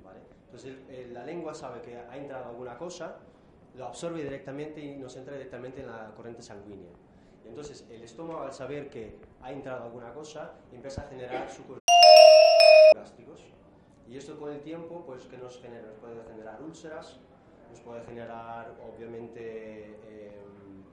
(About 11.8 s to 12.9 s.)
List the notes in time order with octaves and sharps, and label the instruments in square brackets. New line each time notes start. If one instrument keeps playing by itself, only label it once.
[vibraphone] F5
D#5
E5
D#5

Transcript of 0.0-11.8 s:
Entonces la lengua sabe que ha entrado alguna cosa, lo absorbe directamente y nos entra directamente en la corriente sanguínea. Y entonces el estómago al saber que ha entrado alguna cosa empieza a generar sucos